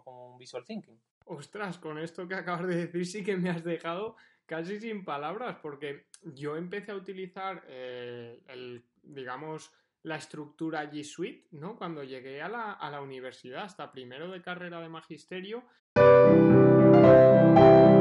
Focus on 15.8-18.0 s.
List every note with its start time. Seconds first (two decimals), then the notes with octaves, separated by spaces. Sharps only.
15.96 C3 B4 D5
16.23 E3 G3 D4
16.50 C3
16.77 E3 G3 D4
16.93 F5
17.03 C3 C5 E5
17.30 E3 G3
17.56 C3 E5 G5
17.83 E3 G3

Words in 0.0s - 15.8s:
como un visual thinking. Ostras, con esto que acabas de decir sí que me has dejado casi sin palabras, porque yo empecé a utilizar eh, el, digamos, la estructura G Suite, ¿no? Cuando llegué a la, a la, universidad, hasta primero de carrera de magisterio,